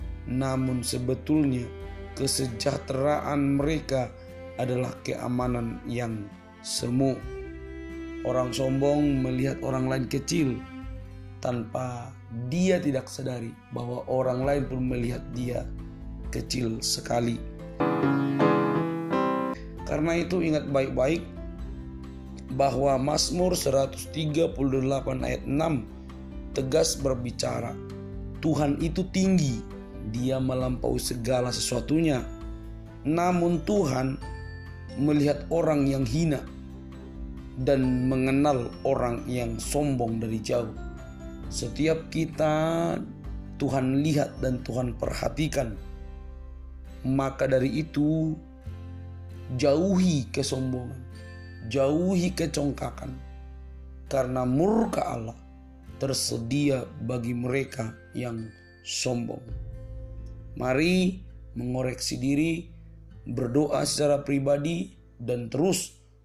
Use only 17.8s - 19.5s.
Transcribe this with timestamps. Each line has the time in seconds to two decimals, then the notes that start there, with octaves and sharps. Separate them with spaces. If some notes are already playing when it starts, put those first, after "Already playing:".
Already playing: C#3 E3 G#3 B3 D4
18.03 C#3
18.39 E3 G#3 B3 D4
18.75 E3
19.11 G3 C4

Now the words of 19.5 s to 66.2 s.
Karena itu ingat baik-baik bahwa Mazmur 138 ayat 6 tegas berbicara, Tuhan itu tinggi, Dia melampaui segala sesuatunya. Namun Tuhan melihat orang yang hina dan mengenal orang yang sombong dari jauh. Setiap kita Tuhan lihat dan Tuhan perhatikan. Maka dari itu jauhi kesombongan, jauhi kecongkakan. Karena murka Allah tersedia bagi mereka yang sombong. Mari mengoreksi diri, berdoa secara pribadi, dan terus